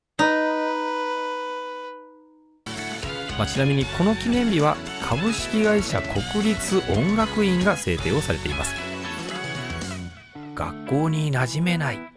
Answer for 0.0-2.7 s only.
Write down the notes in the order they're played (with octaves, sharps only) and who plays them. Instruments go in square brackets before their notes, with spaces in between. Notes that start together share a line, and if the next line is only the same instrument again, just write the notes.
[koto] D#4 [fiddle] B4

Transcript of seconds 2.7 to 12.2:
まあ、ちなみにこの記念日は株式会社国立音楽院が制定をされています。学校に馴染めない